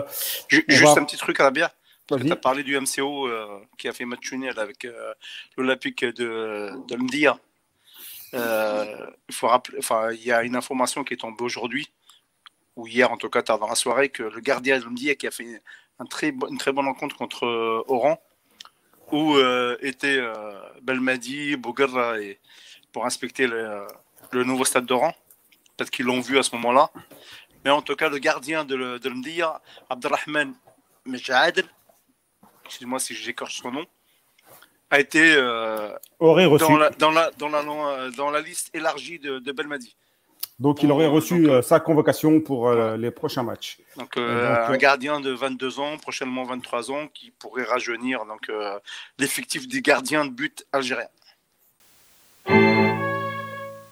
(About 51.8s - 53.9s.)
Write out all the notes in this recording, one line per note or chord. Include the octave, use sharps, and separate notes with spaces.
A2 E3 G4 A5 C7
C#5